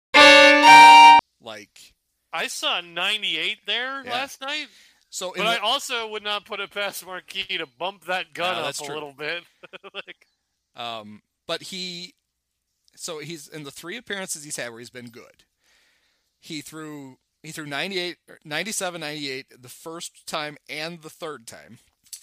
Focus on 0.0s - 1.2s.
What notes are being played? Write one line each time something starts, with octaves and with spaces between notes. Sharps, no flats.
D4 C#5
G5 A#5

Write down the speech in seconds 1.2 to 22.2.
like I saw 98 there Yeah. last night, so. But I also would not put it past Marquee to bump that gun No, up a true. little bit. like, Um, but he, so he's in the three appearances he's had where he's been good. He threw he threw 98, or 97, 98 the first time and the third time.